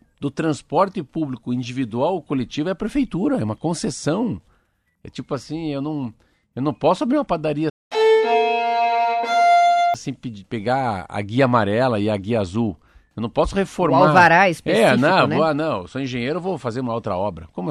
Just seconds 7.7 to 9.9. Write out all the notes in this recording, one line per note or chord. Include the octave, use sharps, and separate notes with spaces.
A4
A#3
F5